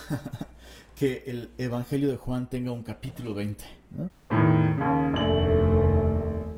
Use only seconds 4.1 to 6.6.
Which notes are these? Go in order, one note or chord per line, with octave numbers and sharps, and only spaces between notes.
E2 A2 D#3
D#2 C#3
F1 A#1 D#2 A3 F#7